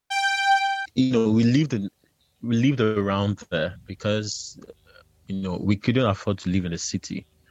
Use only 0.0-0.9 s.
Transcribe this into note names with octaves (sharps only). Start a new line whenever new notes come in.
G5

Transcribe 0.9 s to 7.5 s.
You know, we lived in, we lived around there because you know we couldn't afford to live in the city.